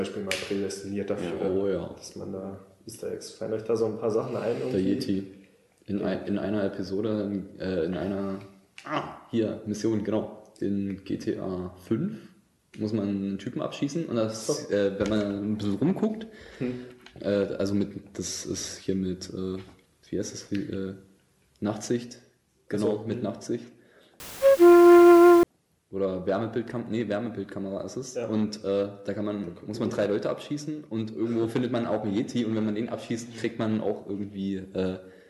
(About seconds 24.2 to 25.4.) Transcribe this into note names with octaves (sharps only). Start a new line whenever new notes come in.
C#5
F4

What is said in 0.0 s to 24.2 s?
Beispiel mal prädestiniert dafür, Ja, oh ja. dass man da Easter Eggs. Fallen euch da so ein paar Sachen ein? Der irgendwie? Yeti. In, ein, in einer Episode, äh, in einer, ah, hier, Mission, genau. In GTA 5 muss man einen Typen abschießen und das, äh, wenn man ein bisschen rumguckt, äh, also mit, das ist hier mit, äh, wie heißt das, äh, Nachtsicht, genau, so, mit hm. Nachtsicht.